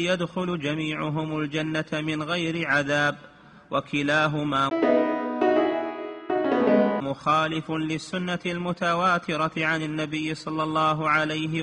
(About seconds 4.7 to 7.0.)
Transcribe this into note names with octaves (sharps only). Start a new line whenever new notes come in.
E4
B3 D#4
D#4 F#4
E4 G#4
D#4 F#4
C#4
B3
A3
G#3 B3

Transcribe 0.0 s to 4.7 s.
يدخل جميعهم الجنة من غير عذاب وكلاهما